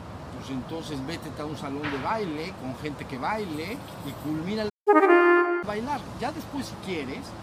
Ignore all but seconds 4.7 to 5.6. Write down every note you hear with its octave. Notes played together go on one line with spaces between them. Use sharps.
G#4
D#4
G4
F4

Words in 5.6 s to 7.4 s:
bailar. Ya después si quieres,